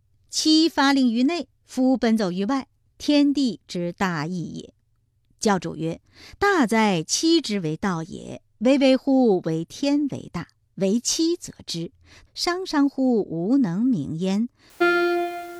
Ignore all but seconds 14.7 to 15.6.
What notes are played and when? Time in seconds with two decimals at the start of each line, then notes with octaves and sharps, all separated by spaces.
14.81 F4